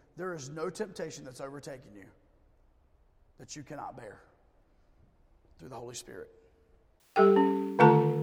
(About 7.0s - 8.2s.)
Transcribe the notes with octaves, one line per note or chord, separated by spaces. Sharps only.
G3 G4 A4 G5
C#4
D3 D#3 A3 F4 A4 A5